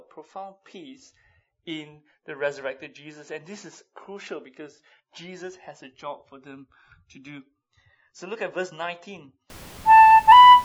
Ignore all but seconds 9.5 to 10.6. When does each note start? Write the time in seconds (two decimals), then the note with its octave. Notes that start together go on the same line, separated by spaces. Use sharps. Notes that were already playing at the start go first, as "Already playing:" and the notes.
9.87 A5
10.27 A5
10.32 B5